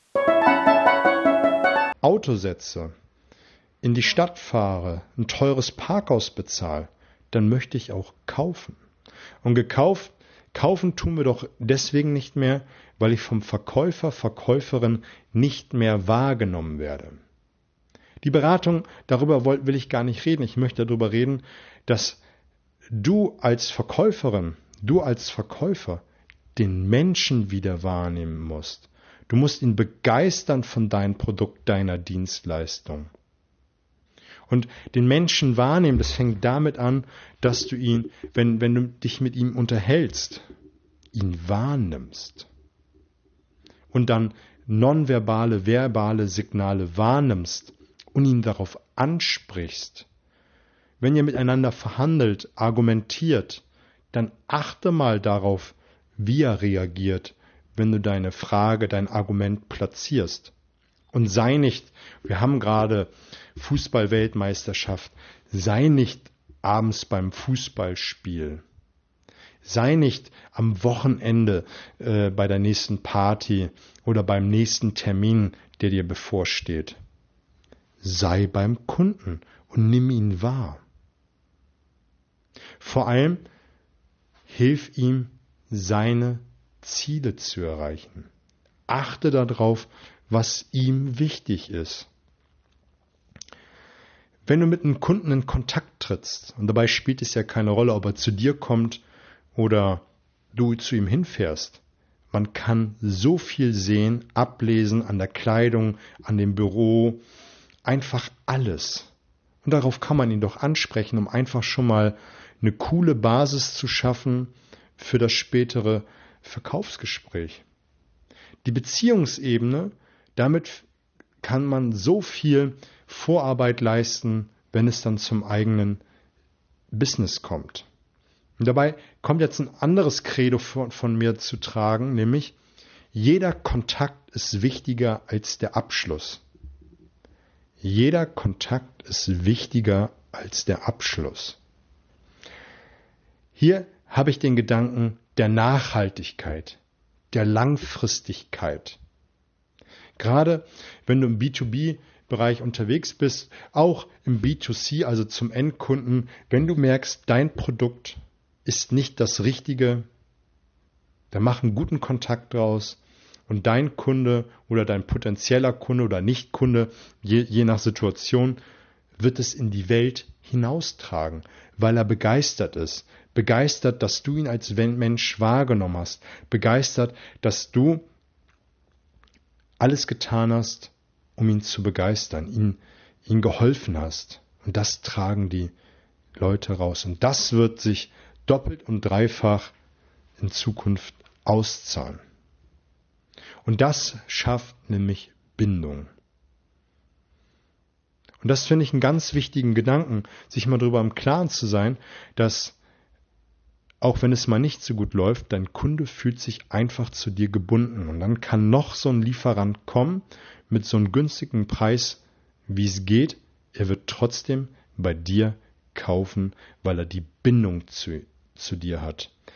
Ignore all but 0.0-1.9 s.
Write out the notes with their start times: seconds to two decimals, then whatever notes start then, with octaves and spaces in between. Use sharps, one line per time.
0.15 C#5
0.28 E4 E5
0.41 A5
0.46 C#4 F#5 B5
0.66 C#4 E5 A5
0.86 C#5 F#5 B5
1.05 E4 C#5 F#5
1.25 C#4 E5
1.44 C#4 E5
1.64 C#5 F#5
1.76 A5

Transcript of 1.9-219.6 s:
Auto setze, in die Stadt fahre, ein teures Parkhaus bezahle, dann möchte ich auch kaufen. Und gekauft Kaufen tun wir doch deswegen nicht mehr, weil ich vom Verkäufer, Verkäuferin nicht mehr wahrgenommen werde. Die Beratung, darüber will ich gar nicht reden. Ich möchte darüber reden, dass du als Verkäuferin, du als Verkäufer den Menschen wieder wahrnehmen musst. Du musst ihn begeistern von deinem Produkt, deiner Dienstleistung. Und den Menschen wahrnehmen, das fängt damit an, dass du ihn, wenn, wenn du dich mit ihm unterhältst, ihn wahrnimmst. Und dann nonverbale, verbale Signale wahrnimmst und ihn darauf ansprichst. Wenn ihr miteinander verhandelt, argumentiert, dann achte mal darauf, wie er reagiert, wenn du deine Frage, dein Argument platzierst. Und sei nicht, wir haben gerade Fußball-Weltmeisterschaft, sei nicht abends beim Fußballspiel. Sei nicht am Wochenende äh, bei der nächsten Party oder beim nächsten Termin, der dir bevorsteht. Sei beim Kunden und nimm ihn wahr. Vor allem hilf ihm, seine Ziele zu erreichen. Achte darauf, was ihm wichtig ist. Wenn du mit einem Kunden in Kontakt trittst, und dabei spielt es ja keine Rolle, ob er zu dir kommt oder du zu ihm hinfährst. Man kann so viel sehen, ablesen an der Kleidung, an dem Büro, einfach alles. Und darauf kann man ihn doch ansprechen, um einfach schon mal eine coole Basis zu schaffen für das spätere Verkaufsgespräch. Die Beziehungsebene, damit kann man so viel Vorarbeit leisten, wenn es dann zum eigenen Business kommt. Und dabei kommt jetzt ein anderes Credo von, von mir zu tragen, nämlich jeder Kontakt ist wichtiger als der Abschluss. Jeder Kontakt ist wichtiger als der Abschluss. Hier habe ich den Gedanken der Nachhaltigkeit, der Langfristigkeit. Gerade wenn du im B2B-Bereich unterwegs bist, auch im B2C, also zum Endkunden, wenn du merkst, dein Produkt ist nicht das Richtige, dann mach einen guten Kontakt draus und dein Kunde oder dein potenzieller Kunde oder Nicht-Kunde, je, je nach Situation, wird es in die Welt hinaustragen, weil er begeistert ist. Begeistert, dass du ihn als Mensch wahrgenommen hast. Begeistert, dass du alles getan hast, um ihn zu begeistern, ihn, ihn geholfen hast. Und das tragen die Leute raus. Und das wird sich doppelt und dreifach in Zukunft auszahlen. Und das schafft nämlich Bindung. Und das finde ich einen ganz wichtigen Gedanken, sich mal darüber im Klaren zu sein, dass auch wenn es mal nicht so gut läuft, dein Kunde fühlt sich einfach zu dir gebunden. Und dann kann noch so ein Lieferant kommen mit so einem günstigen Preis, wie es geht. Er wird trotzdem bei dir kaufen, weil er die Bindung zu zu dir hat.